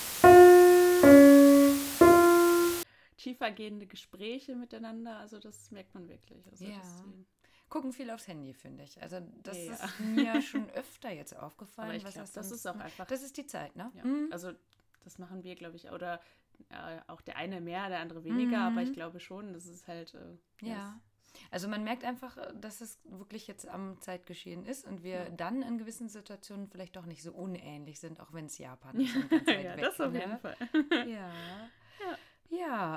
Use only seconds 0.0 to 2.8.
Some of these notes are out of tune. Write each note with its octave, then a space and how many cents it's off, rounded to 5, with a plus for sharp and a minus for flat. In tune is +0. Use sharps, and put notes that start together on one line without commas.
F4 +35
C#4 +25
F4 -20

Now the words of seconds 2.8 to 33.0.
tiefergehende Gespräche miteinander. Also, das merkt man wirklich. Also, ja. das, gucken viel aufs Handy, finde ich. Also das Ja. ist mir schon öfter jetzt aufgefallen. Aber ich glaub, das ist auch einfach- Das ist die Zeit, ne? Ja, Mhm. also das machen wir, glaube ich, oder äh, auch der eine mehr, der andere weniger, Mhm. aber ich glaube schon, das ist halt. Äh, Ja. Also man merkt einfach, dass es wirklich jetzt am Zeitgeschehen ist und wir dann in gewissen Situationen vielleicht doch nicht so unähnlich sind, auch wenn es Japan ist. und ganz weit ja, weg, das auf ne? jeden Fall. Ja. ja.